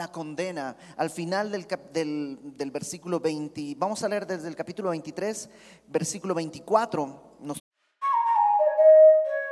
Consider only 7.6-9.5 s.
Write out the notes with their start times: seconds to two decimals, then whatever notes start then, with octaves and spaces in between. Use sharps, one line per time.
8.02 C#6
8.13 A#5
8.25 A#5
8.36 G#5
8.58 D#5
8.66 C#5
8.76 D#5
9.25 C#5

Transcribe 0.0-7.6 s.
la condena. Al final del, versículo 20, vamos a leer desde el capítulo 23, versículo 24. Nos